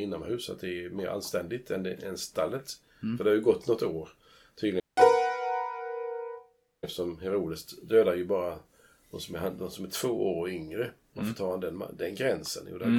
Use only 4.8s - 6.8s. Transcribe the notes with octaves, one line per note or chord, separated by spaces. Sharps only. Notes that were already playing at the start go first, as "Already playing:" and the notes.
A#4 B4 F#5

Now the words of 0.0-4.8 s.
inomhus. Att det är mer anständigt än, än stallet. För det har ju gått något år. Tydligen